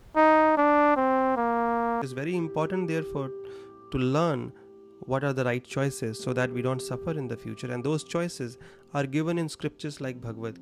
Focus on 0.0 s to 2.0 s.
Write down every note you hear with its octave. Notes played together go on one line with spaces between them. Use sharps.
D#4
D4
C4
A#3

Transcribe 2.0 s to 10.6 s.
is very important, therefore, to learn what are the right choices so that we don't suffer in the future. And those choices are given in scriptures like Bhagavad